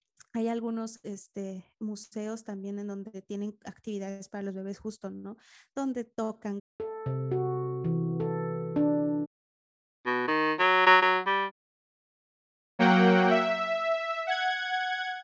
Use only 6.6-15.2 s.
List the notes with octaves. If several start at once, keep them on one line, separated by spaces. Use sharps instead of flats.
A4
C3
F#4
E3
A4
D4
B2
D#3
F#3
F#3
F#3
G3
F#3 A#3 F#5 G5
E5
F#5 G#6